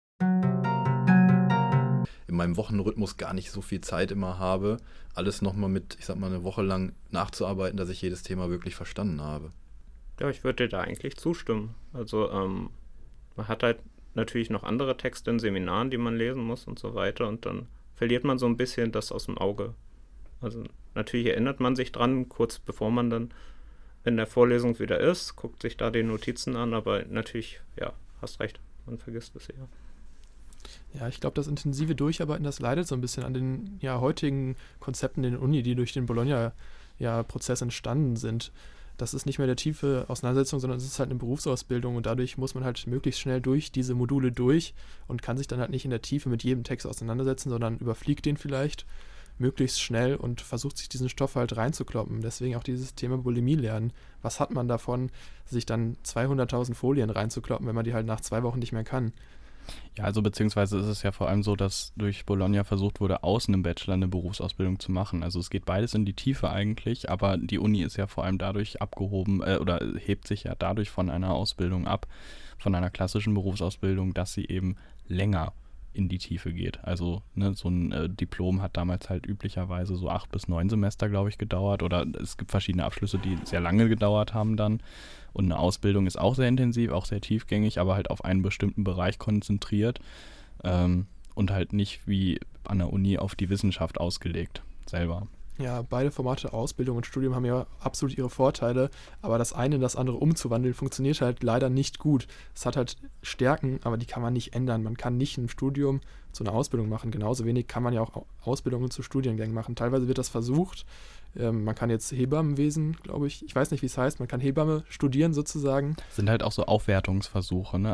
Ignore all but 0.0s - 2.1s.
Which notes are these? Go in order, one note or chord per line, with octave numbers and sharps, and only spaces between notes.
F#3
C3
A#3 A#5
C3
F#3 G#5
C3
A#3 A#5
C3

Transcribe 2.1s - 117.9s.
in meinem Wochenrhythmus gar nicht so viel Zeit immer habe, alles nochmal mit, ich sag mal, eine Woche lang nachzuarbeiten, dass ich jedes Thema wirklich verstanden habe. Ja, ich würde dir da eigentlich zustimmen. Also ähm, man hat halt natürlich noch andere Texte in Seminaren, die man lesen muss und so weiter. Und dann verliert man so ein bisschen das aus dem Auge. Also natürlich erinnert man sich dran, kurz bevor man dann in der Vorlesung wieder ist, guckt sich da die Notizen an, aber natürlich, ja, hast recht, man vergisst es eher. Ja, ich glaube, das intensive Durcharbeiten, das leidet so ein bisschen an den ja, heutigen Konzepten in der Uni, die durch den Bologna-Prozess ja, entstanden sind das ist nicht mehr der tiefe Auseinandersetzung, sondern es ist halt eine Berufsausbildung und dadurch muss man halt möglichst schnell durch diese Module durch und kann sich dann halt nicht in der Tiefe mit jedem Text auseinandersetzen, sondern überfliegt den vielleicht möglichst schnell und versucht sich diesen Stoff halt reinzukloppen. Deswegen auch dieses Thema Bulimie lernen. Was hat man davon, sich dann 200.000 Folien reinzukloppen, wenn man die halt nach zwei Wochen nicht mehr kann? Ja, also beziehungsweise ist es ja vor allem so, dass durch Bologna versucht wurde, außen im Bachelor eine Berufsausbildung zu machen. Also es geht beides in die Tiefe eigentlich, aber die Uni ist ja vor allem dadurch abgehoben äh, oder hebt sich ja dadurch von einer Ausbildung ab, von einer klassischen Berufsausbildung, dass sie eben länger in die Tiefe geht. Also ne, so ein äh, Diplom hat damals halt üblicherweise so acht bis neun Semester, glaube ich, gedauert. Oder es gibt verschiedene Abschlüsse, die sehr lange gedauert haben dann. Und eine Ausbildung ist auch sehr intensiv, auch sehr tiefgängig, aber halt auf einen bestimmten Bereich konzentriert. Ähm, und halt nicht wie an der Uni auf die Wissenschaft ausgelegt selber. Ja, beide Formate Ausbildung und Studium haben ja absolut ihre Vorteile, aber das eine in das andere umzuwandeln funktioniert halt leider nicht gut. Es hat halt Stärken, aber die kann man nicht ändern. Man kann nicht ein Studium zu einer Ausbildung machen. Genauso wenig kann man ja auch Ausbildungen zu Studiengängen machen. Teilweise wird das versucht. Ähm, man kann jetzt Hebammenwesen, glaube ich, ich weiß nicht, wie es heißt, man kann Hebamme studieren sozusagen. Sind halt auch so Aufwertungsversuche, ne?